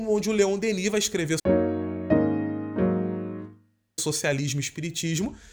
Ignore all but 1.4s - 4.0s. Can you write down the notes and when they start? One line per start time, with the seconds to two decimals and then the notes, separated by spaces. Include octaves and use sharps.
1.45 F#2 F#3 A#3 D#4 C#5
2.10 G#2 D#3 A#3 C#4 D#5
2.76 G#2 F#3 A#3 D#4